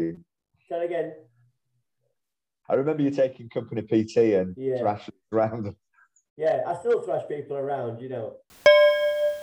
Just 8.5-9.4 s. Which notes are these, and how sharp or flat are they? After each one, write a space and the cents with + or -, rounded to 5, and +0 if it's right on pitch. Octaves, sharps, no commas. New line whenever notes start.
D5 +15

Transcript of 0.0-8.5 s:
Say again. I remember you taking company PT and yeah. thrashing around. Yeah, I still thrash people around, you know.